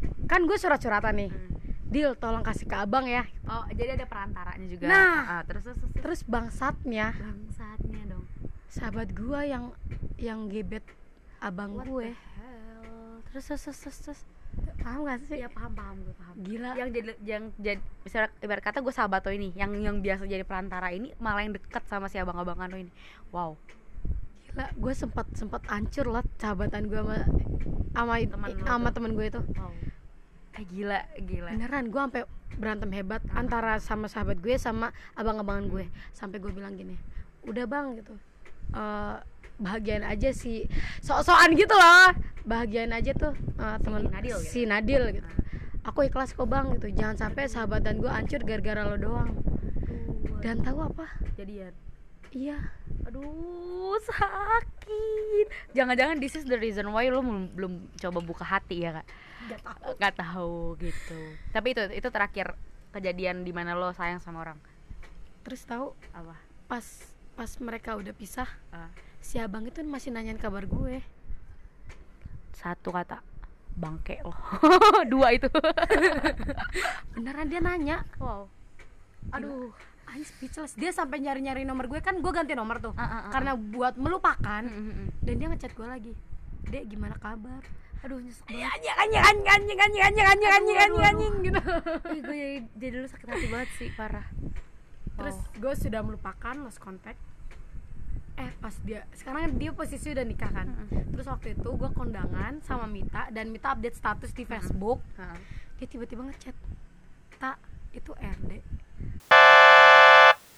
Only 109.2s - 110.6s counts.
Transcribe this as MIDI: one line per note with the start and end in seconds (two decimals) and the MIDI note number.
109.31 110.31 72
109.31 110.31 74
109.31 110.31 76
109.31 110.31 78
109.31 110.31 80
109.31 110.31 81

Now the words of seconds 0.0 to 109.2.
kan gue surat-suratan nih Hmm. Dil tolong kasih ke abang ya Oh, jadi ada perantaranya juga. Nah. Ah, terus terus, terus, terus. bangsatnya bangsatnya dong. sahabat gue yang yang gebet abang What gue terus terus terus terus, terus. paham gak sih Ya paham paham gue paham. gila Yang jadi yang jadi misalnya ibarat kata gue sahabat lo ini, yang yang biasa jadi perantara ini malah yang dekat sama si abang-abangan lo ini. Wow. gila gue sempat sempat hancur lah sahabatan gue sama sama Teman sama tuh. temen gue itu Wow. Eh gila, gila. beneran gue sampai berantem hebat Ah. antara sama sahabat gue sama abang-abangan gue sampai gue bilang gini udah bang gitu eh bahagian aja sih sok-sokan gitu loh bahagian aja tuh eh, temen Nadil gitu? si Nadil gitu aku ikhlas kok bang gitu jangan sampai sahabatan gue hancur gara-gara lo doang dan tahu apa jadian. Iya Aduh, sakit. Jangan-jangan this is the reason why lo belum, belum coba buka hati ya, Kak? gak tahu Gak tahu gitu. Tapi itu itu terakhir kejadian di mana lo sayang sama orang. terus tahu Apa? pas pas mereka udah pisah Ah, si abang itu masih nanyain kabar gue satu kata bangke lo. Dua itu. beneran dia nanya wow. aduh Aing speechless. Dia sampai nyari nyari nomor gue. Kan gue ganti nomor tuh. Ah, ah, ah. karena buat melupakan. Mm-mm. dan dia ngechat gue lagi. Dek gimana kabar? Aduh nyesek banget. Anjing anjing anjing anjing anjing anjing anjing anjing anjing anjing gitu. Ih, gue jadi, jadi dulu sakit hati banget sih parah. terus gue sudah melupakan lost contact. Eh pas dia sekarang dia posisi udah nikah kan. Mm-mm. terus waktu itu gue kondangan sama Mita dan Mita update status di Facebook. Heeh. dia tiba-tiba ngechat tak itu RD